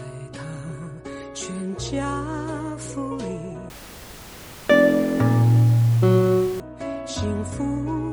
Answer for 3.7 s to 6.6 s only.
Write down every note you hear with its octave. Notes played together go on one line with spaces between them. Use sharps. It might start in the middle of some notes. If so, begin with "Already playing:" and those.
F1 D5
A#2
F#3